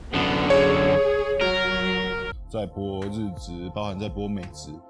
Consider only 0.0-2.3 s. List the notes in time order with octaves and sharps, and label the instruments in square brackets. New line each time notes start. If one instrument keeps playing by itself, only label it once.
[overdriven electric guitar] F#2 D3 [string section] B3
[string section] G#4 [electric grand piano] C#5
[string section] F#3 [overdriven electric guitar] A#4